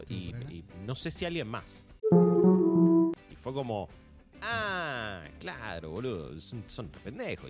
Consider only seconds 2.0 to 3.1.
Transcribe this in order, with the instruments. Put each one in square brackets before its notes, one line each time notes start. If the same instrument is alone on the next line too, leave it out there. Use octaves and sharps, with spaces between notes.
[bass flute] A4
[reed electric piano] F3 [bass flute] G#4
[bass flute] F4
[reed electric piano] F#3 [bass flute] F#4
[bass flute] E4
[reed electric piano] F3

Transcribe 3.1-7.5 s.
Y fue como, ah, claro, boludo, son, son pendejos.